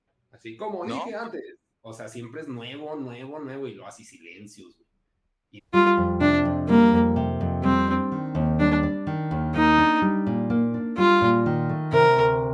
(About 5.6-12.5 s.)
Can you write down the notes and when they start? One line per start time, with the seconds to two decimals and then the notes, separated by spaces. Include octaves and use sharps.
5.74 G3 F4
5.97 F2
6.20 C3 D4
6.45 F2
6.69 G3 A#3
6.92 F2
7.16 C3
7.41 F2
7.63 G3 C4
7.88 D4
8.12 D#3
8.35 D#2
8.59 G3 D4
8.83 D4
9.07 D#3
9.31 D#2
9.55 A#3 D#4
9.78 D4
10.02 G3
10.27 A#2
10.50 A#3
10.74 D4
10.98 G3 F4
11.21 A#2
11.46 D#3
11.69 A3
11.92 C3 A#4
12.17 D2